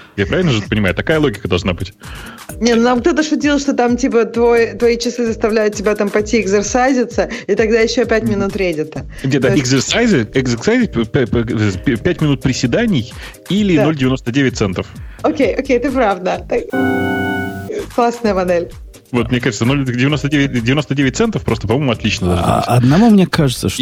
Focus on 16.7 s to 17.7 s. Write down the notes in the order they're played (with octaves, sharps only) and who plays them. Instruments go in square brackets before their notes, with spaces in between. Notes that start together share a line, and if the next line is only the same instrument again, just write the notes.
[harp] F#1 G2 B2 [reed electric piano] C4 G4 [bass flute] D4 [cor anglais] F#5